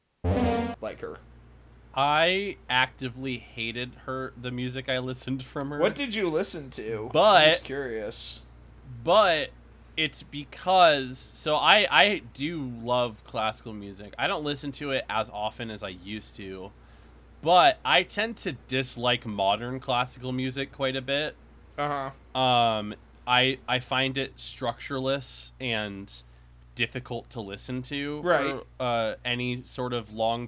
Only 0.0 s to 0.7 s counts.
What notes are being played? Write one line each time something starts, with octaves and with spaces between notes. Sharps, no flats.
F2
G2
B3
A#3